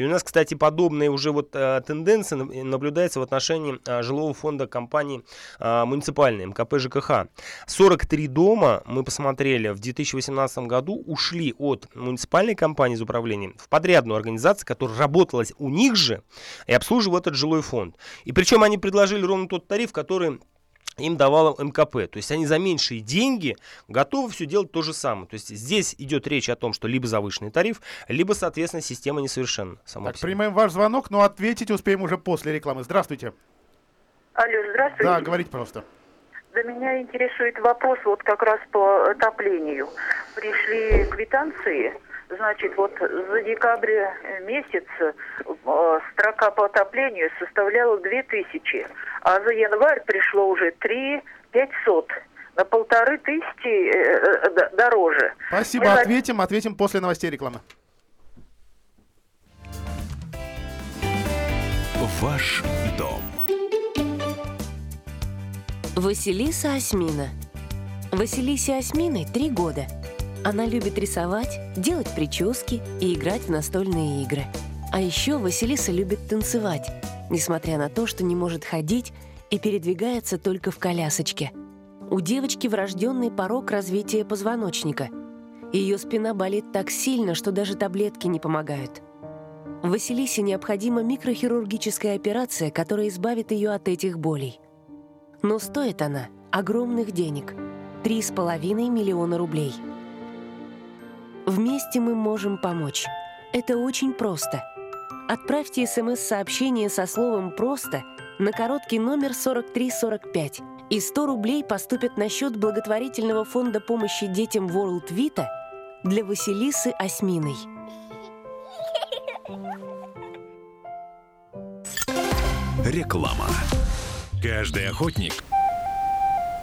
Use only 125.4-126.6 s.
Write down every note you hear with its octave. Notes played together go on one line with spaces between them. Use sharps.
G5
F5
G5
G5
F5